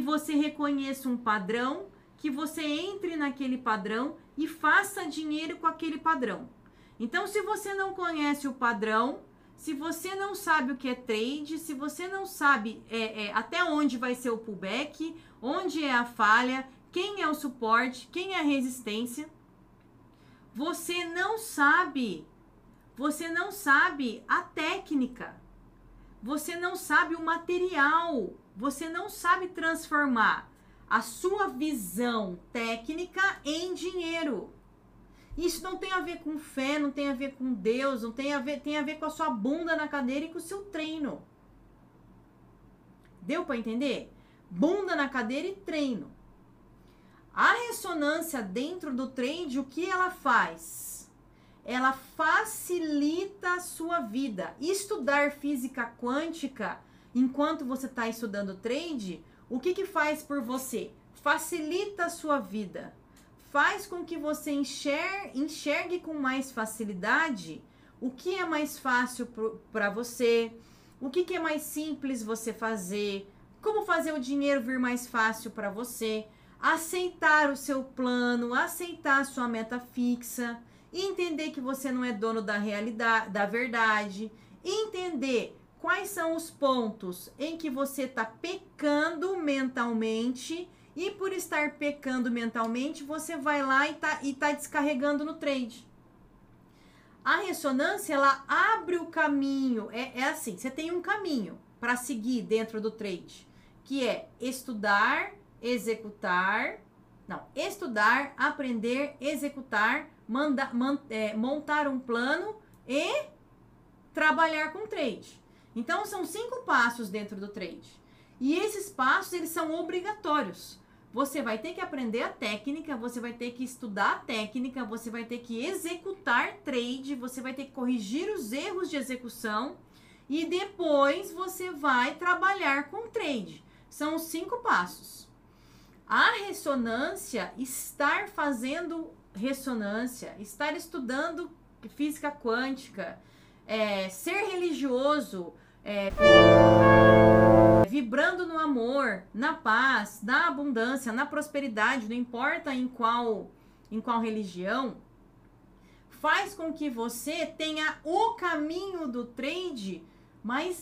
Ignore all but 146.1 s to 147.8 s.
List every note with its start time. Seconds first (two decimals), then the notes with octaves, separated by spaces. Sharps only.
146.20 A2 F3 A3 D5
146.81 C#5